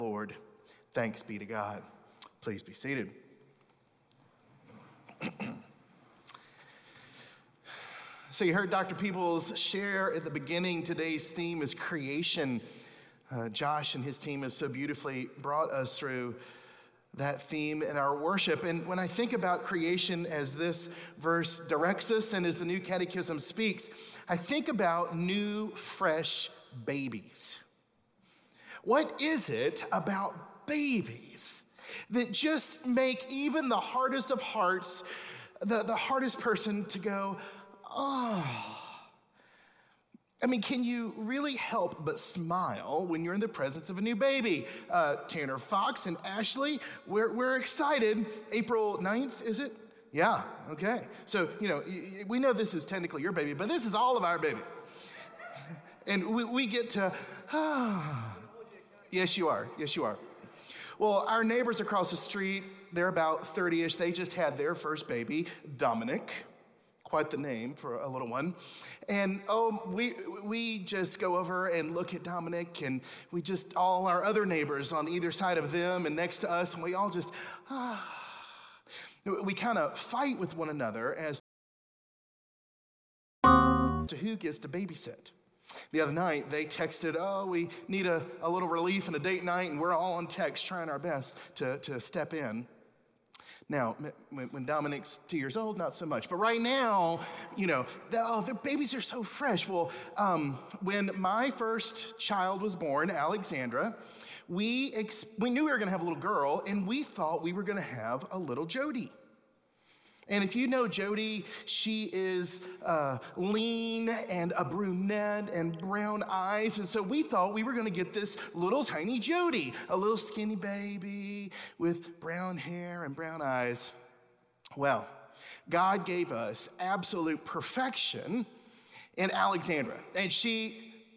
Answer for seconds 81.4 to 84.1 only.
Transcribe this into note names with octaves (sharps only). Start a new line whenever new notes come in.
D#2 C4 F#4 C6 D6 D#6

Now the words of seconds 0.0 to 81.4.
Lord. Thanks be to God. Please be seated. so, you heard Dr. Peoples share at the beginning today's theme is creation. Uh, Josh and his team have so beautifully brought us through that theme in our worship. And when I think about creation as this verse directs us and as the New Catechism speaks, I think about new, fresh babies. What is it about babies that just make even the hardest of hearts, the, the hardest person to go, oh, I mean, can you really help but smile when you're in the presence of a new baby? Uh, Tanner Fox and Ashley, we're, we're excited. April 9th, is it? Yeah, okay. So, you know, we know this is technically your baby, but this is all of our baby. And we, we get to, ah. Yes, you are. Yes, you are. Well, our neighbors across the street, they're about 30 ish. They just had their first baby, Dominic quite the name for a little one. And oh, we, we just go over and look at Dominic, and we just, all our other neighbors on either side of them and next to us, and we all just, ah. We kind of fight with one another as